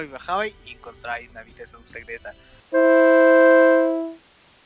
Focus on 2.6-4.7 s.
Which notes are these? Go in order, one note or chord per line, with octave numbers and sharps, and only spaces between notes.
E4 C5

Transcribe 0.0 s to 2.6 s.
y bajaba y encontrabas una habitación secreta.